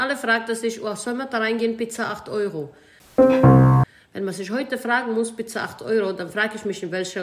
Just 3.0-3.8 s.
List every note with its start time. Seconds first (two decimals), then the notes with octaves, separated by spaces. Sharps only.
3.18 C4
3.43 C2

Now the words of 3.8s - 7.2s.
Wenn man sich heute fragen muss, Pizza 8 Euro, dann frage ich mich, in welchem